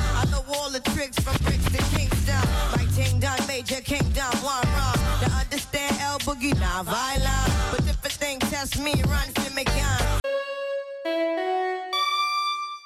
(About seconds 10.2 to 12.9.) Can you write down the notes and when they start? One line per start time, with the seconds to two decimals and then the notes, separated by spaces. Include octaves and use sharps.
10.24 C#5
11.05 E4
11.37 F#4
11.93 D6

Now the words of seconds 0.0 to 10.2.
I know all the tricks from bricks to Kingston. Like Ting Done, Major Kingdom, one wrong. To understand L Boogie, not violent. But if a thing test me, run to me gun.